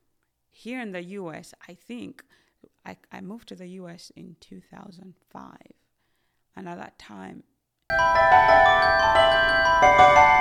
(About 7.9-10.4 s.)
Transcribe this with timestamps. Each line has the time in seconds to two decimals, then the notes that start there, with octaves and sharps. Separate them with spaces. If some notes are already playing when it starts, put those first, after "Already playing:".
Already playing: E5 G5 G6
7.99 B5
8.15 E5 G5 A6
8.32 F#5 A5 B5
8.48 E5 G5 A6
8.66 D6
8.82 G6
8.99 A5 C6
9.15 E5 G5 F#7
9.32 G6
9.49 G6
9.65 B5
9.82 D5 F#5 C7
9.98 D5 F#5 D6
10.16 F#5 A5 C7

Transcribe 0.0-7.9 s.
Here in the US, I think I, I moved to the US in 2005. And at that time,